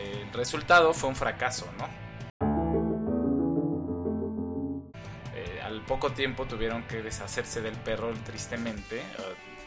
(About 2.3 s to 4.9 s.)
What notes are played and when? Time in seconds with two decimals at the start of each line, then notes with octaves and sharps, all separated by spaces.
2.41 D2
2.56 E3
2.74 A3
2.90 A3
3.06 E2
3.23 C#3
3.39 E3
3.56 D3
3.72 F2
3.88 F2
4.05 A3
4.22 A3
4.37 F2
4.54 C#3